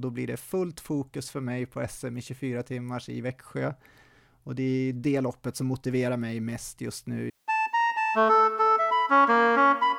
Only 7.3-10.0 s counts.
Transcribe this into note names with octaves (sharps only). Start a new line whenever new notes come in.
A5
A#5
A5
A3
A4
A4
E5
B5
C#4
A#3
C#4
B5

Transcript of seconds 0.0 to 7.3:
då blir det fullt fokus för mig på SM i 24 timmars i Växjö. Och det är det loppet som motiverar mig mest just nu.